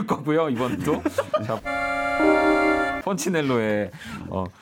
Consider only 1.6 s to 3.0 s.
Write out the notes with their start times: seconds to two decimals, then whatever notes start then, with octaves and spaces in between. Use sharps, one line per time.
1.65 C#4 D5 F5
2.20 D#4 G4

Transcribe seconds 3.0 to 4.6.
펀치넬로의 어,